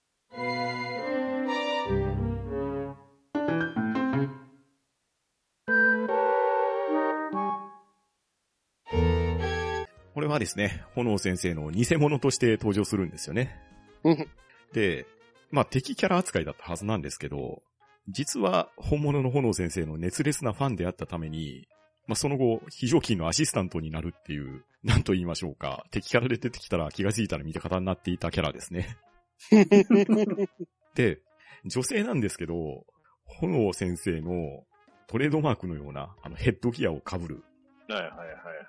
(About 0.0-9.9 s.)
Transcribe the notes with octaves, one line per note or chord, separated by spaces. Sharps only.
B2 B4 F5 C7
C4 D4
B4 D5 A#5 D6
C2 G2 G4
A#3
C#3
D4
E3
G6
A2
C4
C#3
A3 B4 G6
G4 A#4 B4 C#5 A5
D#4
G3 G#5 C#6
E2 A4 A#4
G4 A4 G#6